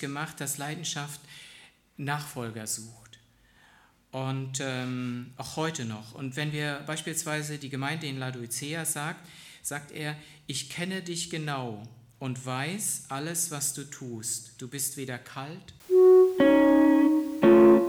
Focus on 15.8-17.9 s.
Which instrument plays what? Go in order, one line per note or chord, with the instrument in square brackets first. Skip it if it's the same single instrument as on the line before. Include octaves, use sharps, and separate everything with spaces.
[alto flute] F#4
[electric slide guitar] C#4 [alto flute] D#4
[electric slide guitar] A3 C#4 [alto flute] F4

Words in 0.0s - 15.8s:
gemacht, dass Leidenschaft Nachfolger sucht. Und ähm, auch heute noch. Und wenn wir beispielsweise die Gemeinde in Laodicea sagt, sagt er, ich kenne dich genau und weiß alles, was du tust. Du bist weder kalt